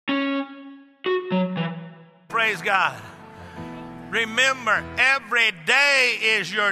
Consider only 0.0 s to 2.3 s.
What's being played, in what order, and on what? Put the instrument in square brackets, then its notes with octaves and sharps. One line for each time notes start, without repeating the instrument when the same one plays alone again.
[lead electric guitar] C#4
F#4
F#3
E3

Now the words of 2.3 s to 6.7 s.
praise God. Remember, every day is your